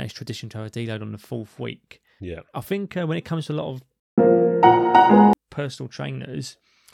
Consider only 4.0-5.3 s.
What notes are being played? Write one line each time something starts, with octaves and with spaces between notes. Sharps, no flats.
F3 A#3
A#2 F#5 A#5
F#5 A#5
G#3 B3